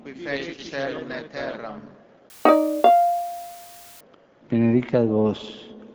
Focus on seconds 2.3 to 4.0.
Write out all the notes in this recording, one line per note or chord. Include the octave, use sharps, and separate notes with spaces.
D#4 D5
F5